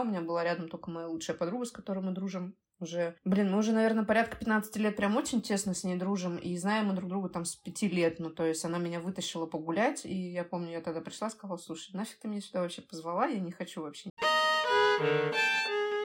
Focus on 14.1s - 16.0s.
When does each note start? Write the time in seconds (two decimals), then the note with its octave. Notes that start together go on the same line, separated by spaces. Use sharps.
14.20 D#5 A#5
14.68 G#4 B4
15.02 D3 D#3
15.35 G5 A5
15.69 G#4